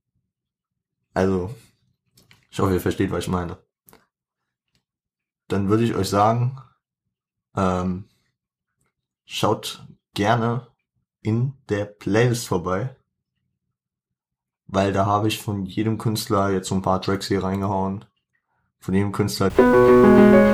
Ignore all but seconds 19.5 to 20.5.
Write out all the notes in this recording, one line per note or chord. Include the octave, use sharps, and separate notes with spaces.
B3
B2
B2
G#3
G#3
C#5